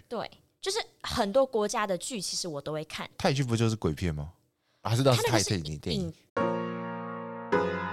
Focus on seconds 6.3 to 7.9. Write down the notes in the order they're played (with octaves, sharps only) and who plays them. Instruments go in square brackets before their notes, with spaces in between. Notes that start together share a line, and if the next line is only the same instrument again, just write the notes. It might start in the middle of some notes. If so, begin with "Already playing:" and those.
[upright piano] A#2 F3 A#4 C#5
F#2 F3 G#4 B4